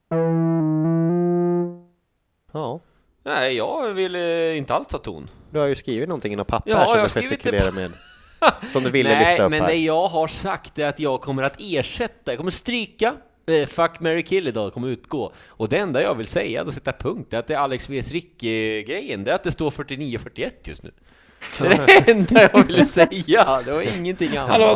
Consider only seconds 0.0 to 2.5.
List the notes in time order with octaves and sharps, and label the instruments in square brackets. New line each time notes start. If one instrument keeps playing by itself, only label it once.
[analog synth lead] E3
D#3
E3
F3